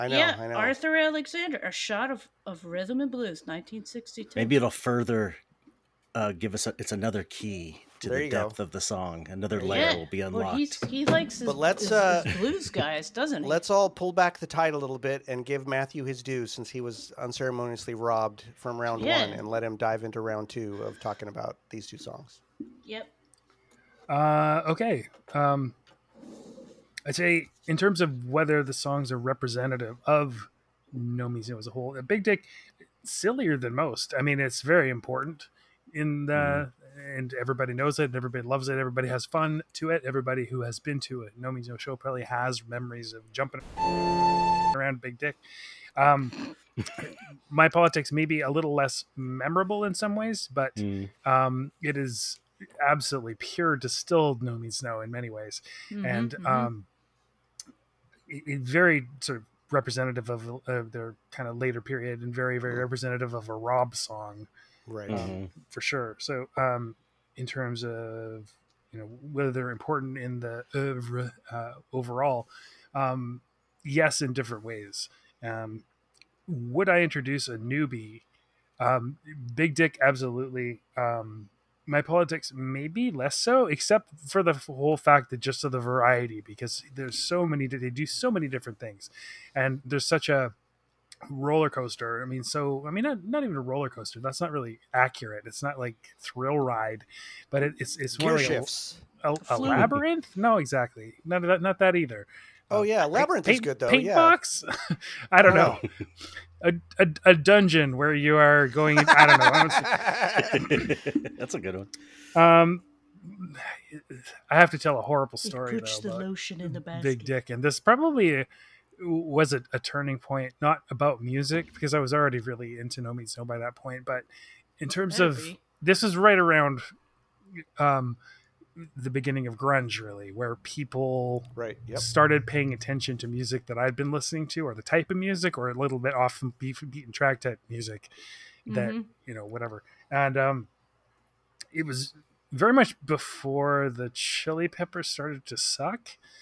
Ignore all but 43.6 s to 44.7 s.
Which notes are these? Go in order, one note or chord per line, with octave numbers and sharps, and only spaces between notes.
F2 C#3 F3 A3 A5